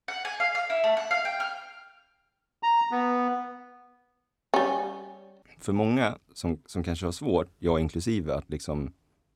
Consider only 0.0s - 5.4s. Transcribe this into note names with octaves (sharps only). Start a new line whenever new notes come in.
F#5
G#5
F5
F5
E4
A3
F#5
F5
G5
F6
A#5
B3
G3 C#4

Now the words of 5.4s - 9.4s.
för många som, som kanske har svårt, jag inklusive, att liksom